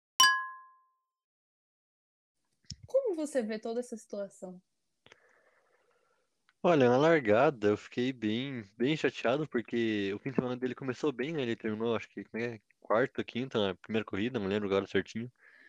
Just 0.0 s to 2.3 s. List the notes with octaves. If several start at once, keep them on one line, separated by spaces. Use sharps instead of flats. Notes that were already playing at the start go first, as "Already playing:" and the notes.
C6 G#6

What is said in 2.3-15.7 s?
como você vê toda essa situação? Olha, na largada eu fiquei bem, bem chateado porque o fim de semana dele começou bem, né? Ele terminou, acho que, como é, quarta, quinta na primeira corrida, não lembro agora certinho.